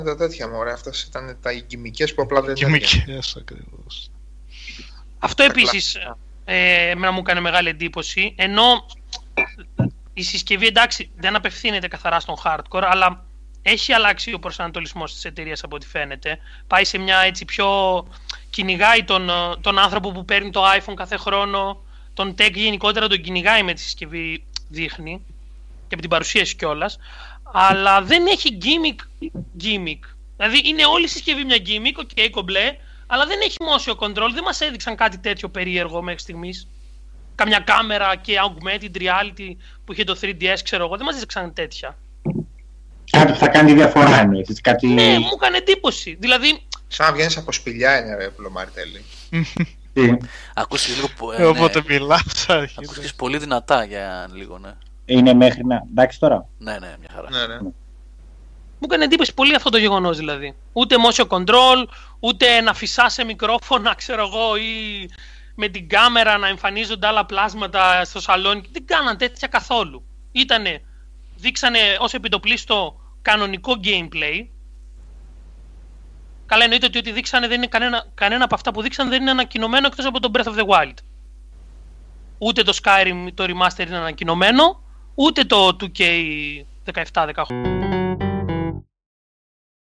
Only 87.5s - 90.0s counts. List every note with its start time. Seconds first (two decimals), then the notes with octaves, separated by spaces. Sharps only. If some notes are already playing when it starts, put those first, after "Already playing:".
Already playing: B2
87.64 G1 F#3
87.82 G3
87.92 G1 F#3
88.20 F#2 G3
88.48 F#1 E3